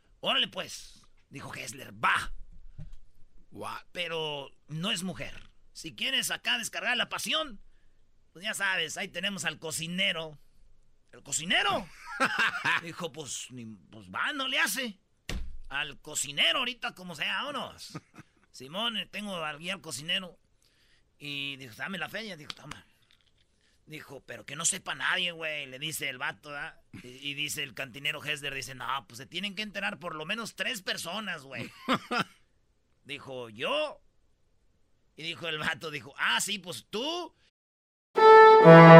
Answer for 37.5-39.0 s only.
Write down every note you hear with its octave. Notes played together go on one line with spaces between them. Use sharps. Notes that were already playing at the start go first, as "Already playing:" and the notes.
A4
E3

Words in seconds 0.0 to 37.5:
órale pues. Dijo Hessler, va. Pero no es mujer. Si quieres acá descargar la pasión, pues ya sabes, ahí tenemos al cocinero. ¿El cocinero? Dijo, pues, ni, pues va, no le hace. Al cocinero ahorita, como sea, vámonos. Simón, tengo aquí al cocinero. Y dijo, dame la feria. Dijo, toma. Dijo, pero que no sepa nadie, güey. Le dice el vato, ¿verdad? Y, y dice el cantinero Hesler, dice, no, pues se tienen que enterar por lo menos tres personas, güey. dijo, yo. Y dijo el vato, dijo, ah, sí, pues tú,